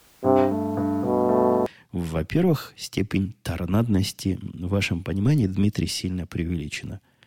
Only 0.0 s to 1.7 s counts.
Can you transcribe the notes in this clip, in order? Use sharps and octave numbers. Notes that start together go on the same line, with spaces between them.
G2 C3
A3
G2
G2 B2
A3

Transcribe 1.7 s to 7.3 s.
Во-первых, степень торнадности в вашем понимании, Дмитрий, сильно преувеличена.